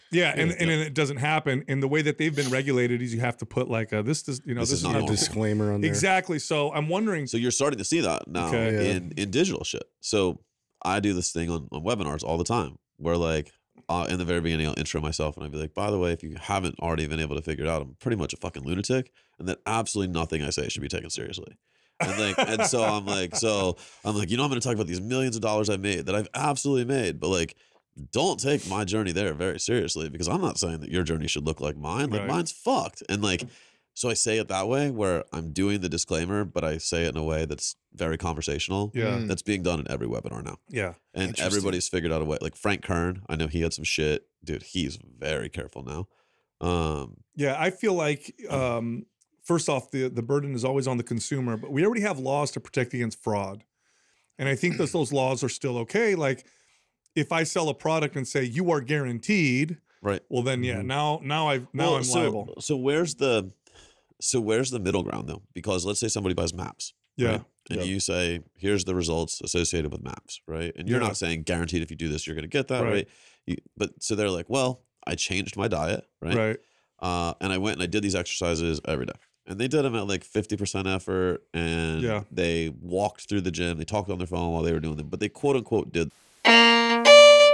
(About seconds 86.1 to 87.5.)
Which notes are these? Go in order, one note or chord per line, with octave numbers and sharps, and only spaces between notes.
A#3
D5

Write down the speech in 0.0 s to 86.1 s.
yeah, and, Yeah, and yeah. then it doesn't happen. And the way that they've been regulated is you have to put like a this does you know This this, is is not not normal. disclaimer on there. exactly. So I'm wondering. So you're starting to see that now Okay. Yeah. in in digital shit. So I do this thing on, on webinars all the time where like uh, in the very beginning I'll intro myself and I'll be like, by the way, if you haven't already been able to figure it out, I'm pretty much a fucking lunatic and that absolutely nothing I say should be taken seriously. And like and so I'm like, so I'm like, you know, I'm gonna talk about these millions of dollars I've made that I've absolutely made, but like don't take my journey there very seriously because I'm not saying that your journey should look like mine. Like Right. mine's fucked. And like so I say it that way where I'm doing the disclaimer, but I say it in a way that's very conversational. Yeah. That's being done in every webinar now. yeah. And everybody's figured out a way. Like Frank Kern, I know he had some shit. Dude, he's very careful now. Um, Yeah, I feel like um, first off, the the burden is always on the consumer, but we already have laws to protect against fraud, and I think that those laws are still okay. Like if I sell a product and say you are guaranteed, right. well then yeah, now now I've now Well, I'm so, liable. So where's the so where's the middle ground though? Because let's say somebody buys maps. Yeah. right? And you say, here's the results associated with maps, right? And you're Yeah. not saying guaranteed if you do this, you're gonna get that, Right. right? You, but so they're like, well, I changed my diet, right? Right. Uh, and I went and I did these exercises every day. And they did them at like 50% effort and Yeah. they walked through the gym. They talked on their phone while they were doing them, but they quote unquote did